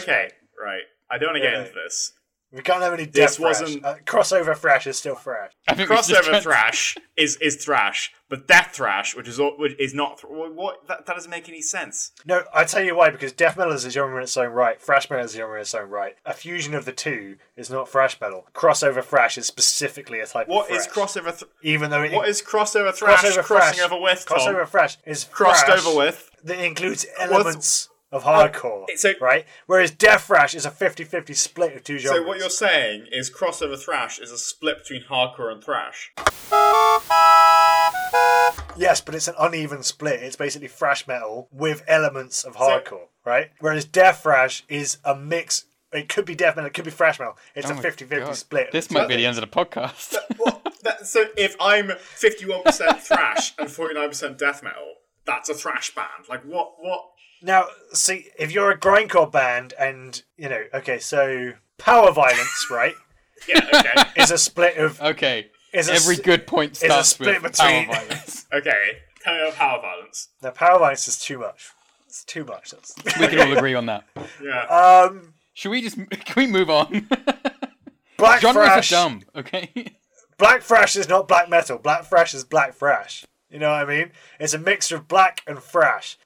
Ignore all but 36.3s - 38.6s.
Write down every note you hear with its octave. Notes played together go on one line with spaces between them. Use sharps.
G#4 E5 F5
A4 F5 C#6 D6
E5 G#5 B5 E6
F#5
B4 F5 G#5